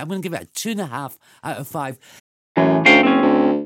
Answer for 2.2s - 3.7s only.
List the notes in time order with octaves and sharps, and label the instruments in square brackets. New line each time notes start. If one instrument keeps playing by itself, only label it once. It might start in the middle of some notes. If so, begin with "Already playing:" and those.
[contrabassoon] F#2 [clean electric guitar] A2 E3
[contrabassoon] D2 [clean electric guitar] C#4 F5 G5
[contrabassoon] F#1 [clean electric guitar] C4 C#4
[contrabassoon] D2